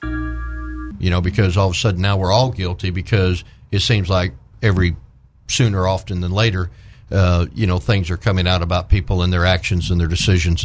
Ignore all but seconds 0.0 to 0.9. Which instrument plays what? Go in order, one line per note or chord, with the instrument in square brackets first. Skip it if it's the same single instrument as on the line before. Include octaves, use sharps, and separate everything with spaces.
[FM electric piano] A#1 D#4 D6 F6 G#6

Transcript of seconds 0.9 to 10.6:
You know, because all of a sudden now we're all guilty because it seems like every sooner often than later. Uh, you know, things are coming out about people and their actions and their decisions